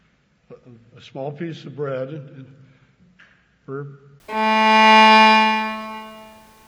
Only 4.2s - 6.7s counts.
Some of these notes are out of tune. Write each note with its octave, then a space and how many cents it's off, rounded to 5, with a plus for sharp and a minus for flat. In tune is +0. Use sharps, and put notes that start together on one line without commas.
A3 -15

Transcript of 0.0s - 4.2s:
a small piece of bread for